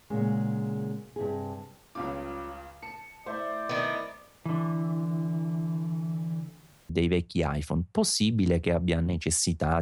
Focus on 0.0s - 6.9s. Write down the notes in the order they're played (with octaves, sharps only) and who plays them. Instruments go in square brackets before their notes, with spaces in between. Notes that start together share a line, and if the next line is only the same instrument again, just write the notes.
[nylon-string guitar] A#2 C#3 F#3 G#3
G2 C3 G#4
[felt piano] C#2 C#3 D6 [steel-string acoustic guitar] F#3 G3 F4
[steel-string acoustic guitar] A5 [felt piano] C#7
[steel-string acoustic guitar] A3 E4 E5 [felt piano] C5 [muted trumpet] D5
[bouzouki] D#3 B3
[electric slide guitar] D3 E3